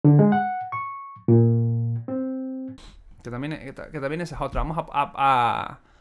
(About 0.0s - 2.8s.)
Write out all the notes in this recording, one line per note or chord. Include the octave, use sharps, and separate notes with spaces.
D3
G#3
F#5
C#6
A#2
C4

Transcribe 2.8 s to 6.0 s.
Que también, que, ta- que también esa es otra. Vamos a